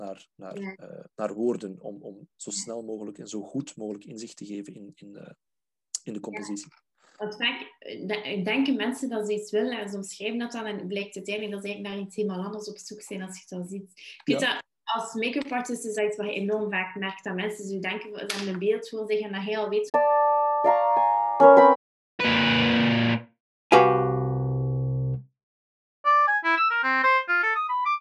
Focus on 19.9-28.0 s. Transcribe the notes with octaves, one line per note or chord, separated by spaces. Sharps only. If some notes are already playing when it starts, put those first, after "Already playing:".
D5 A5
D5 F5 A#5 C#6
G#5
C#4 A#4 B4 C#5
C4 B4 G5 B5
A#2 B4
C2 F#4 G4 B4 F5 G#5
D5
G#5
E4
E6
A#4
C4
C5
F4
A4
D#6
B5
D6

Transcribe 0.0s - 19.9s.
naar, naar, ja. uh, naar woorden, om, om zo snel mogelijk en zo goed mogelijk inzicht te geven in, in, uh, in de compositie. Want vaak denken mensen dat ze iets willen en ze omschrijven dat dan en blijkt uiteindelijk dat ze eigenlijk naar iets helemaal anders op zoek zijn als je het dan ziet. Ik weet ja. dat als make-up artist is dat iets wat je enorm vaak merkt. Dat mensen zo denken, ze hebben een beeld voor zich en dat je al weet